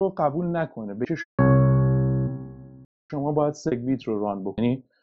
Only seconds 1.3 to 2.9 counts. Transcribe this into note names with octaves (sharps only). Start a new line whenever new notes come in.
C2 C#5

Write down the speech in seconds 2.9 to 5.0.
شما باید SegWit رو run بکنی.